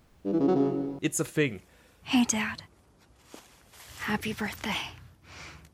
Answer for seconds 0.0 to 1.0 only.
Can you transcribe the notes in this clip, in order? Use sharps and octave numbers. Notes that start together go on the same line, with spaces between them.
G2
E3
C#3
F#3
C#3